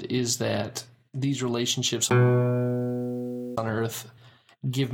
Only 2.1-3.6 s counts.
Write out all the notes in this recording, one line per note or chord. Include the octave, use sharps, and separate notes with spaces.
B2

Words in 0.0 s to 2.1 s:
is that these relationships